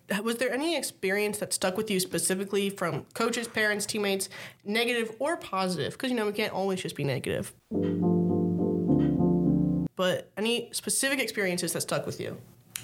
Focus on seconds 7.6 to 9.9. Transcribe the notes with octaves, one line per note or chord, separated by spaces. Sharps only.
G2 F3 A3
G2 F3 A3
G2 F3 A3
G2 F3 A3
D2 D3 F3 C4
D2 D3 F3 C4
D2 D3 F3 C4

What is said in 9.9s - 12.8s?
But any specific experiences that stuck with you?